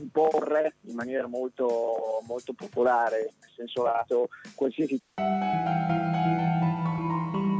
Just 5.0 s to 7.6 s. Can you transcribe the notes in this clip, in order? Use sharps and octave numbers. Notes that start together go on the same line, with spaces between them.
G3 E5 F#5
F#5 G#5
E3
F5 G5
E3 F5 G5
F#5 G#5
E3
G5 A5
E3 A5 B5
B5 C#6
E3
A#5 C6
G3 B5 C#6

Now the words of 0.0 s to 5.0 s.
imporre in maniera molto, molto popolare, nel senso lato, qualsiasi